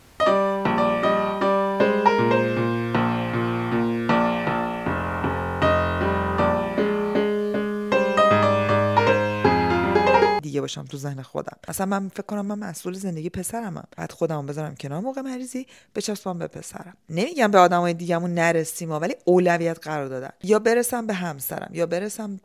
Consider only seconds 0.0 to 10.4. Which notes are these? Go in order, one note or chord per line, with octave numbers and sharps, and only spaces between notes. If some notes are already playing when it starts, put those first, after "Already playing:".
D#5
G3 D5
A#1
D5
G3 D#5
G3 D5
G#3 C5
A#4
A#2
C5
A#2
A#1
A#2
A#2
A#1 D5
A#1
F1
F1
F1 D#5
G3
A#1 D5
G#3
G#3
G#3
G3 C5
D#5
G#2
D5
G#2 D5
A#4
G#2 C5
F2 G#4
F4
G3
G#4
C5
A#4
G#4